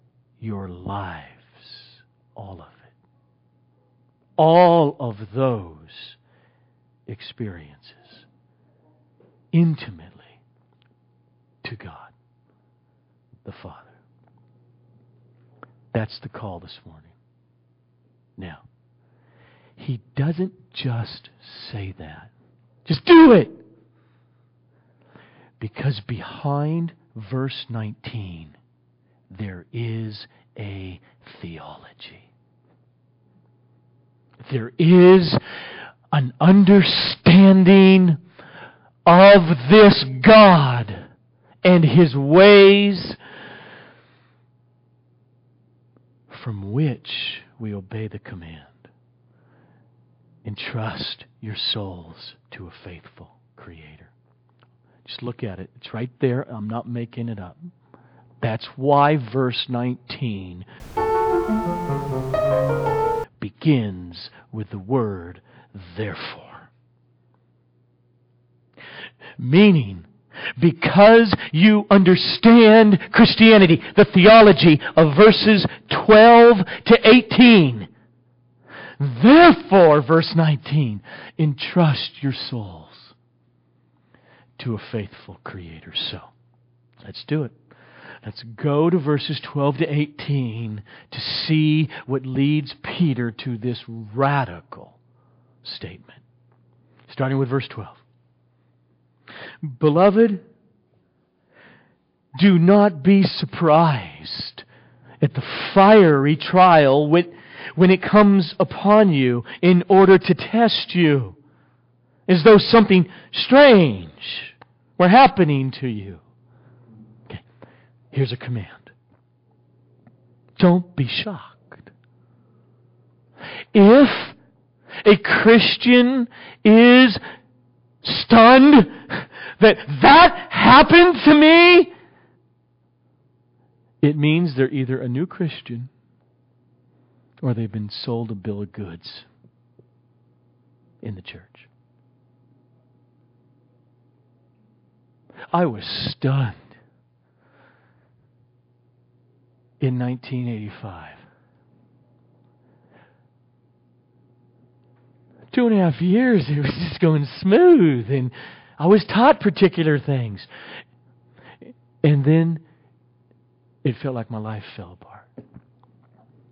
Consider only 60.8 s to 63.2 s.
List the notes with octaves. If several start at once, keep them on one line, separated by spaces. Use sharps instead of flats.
F#4 A4
F#4
F4
A3
F3
C#3
C3
C#3 D#5
C5
A#4
A4
A#4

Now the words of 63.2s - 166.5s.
begins with the word therefore. Meaning, because you understand Christianity, the theology of verses 12 to 18. Therefore, verse 19, entrust your souls to a faithful Creator. So, let's do it. Let's go to verses 12 to 18 to see what leads Peter to this radical statement. Starting with verse 12. Beloved, do not be surprised at the fiery trial when, it comes upon you in order to test you, as though something strange were happening to you. Okay, here's a command. Don't be shocked. If a Christian is stunned that that happened to me, it means they're either a new Christian or they've been sold a bill of goods in the church. I was stunned in 1985 two and a half years, it was just going smooth, and I was taught particular things. And then it felt like my life fell apart.